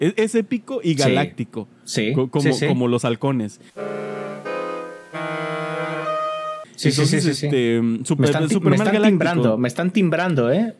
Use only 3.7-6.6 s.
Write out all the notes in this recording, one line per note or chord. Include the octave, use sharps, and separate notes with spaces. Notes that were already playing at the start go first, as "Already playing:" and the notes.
D3 F3 G3 G#3
F3 C4 D#4 G#4 B4
D#3 E3
D#5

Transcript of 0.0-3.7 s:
Es, épico y galáctico. Sí. como, como los halcones.